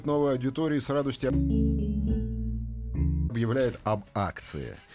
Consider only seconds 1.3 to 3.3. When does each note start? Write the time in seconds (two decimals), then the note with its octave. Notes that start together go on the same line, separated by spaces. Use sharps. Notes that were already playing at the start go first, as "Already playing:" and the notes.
Already playing: C#2 C#3 E3 C#4
1.50 A3
1.79 G#3
2.07 A#1 A#2 A3
2.94 D2 C#3 E3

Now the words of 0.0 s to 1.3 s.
новую аудиторию и с радостью